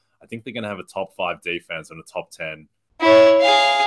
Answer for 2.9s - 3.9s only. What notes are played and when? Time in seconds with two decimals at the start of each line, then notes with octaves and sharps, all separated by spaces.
3.01 E4 C#5
3.42 G#4 F5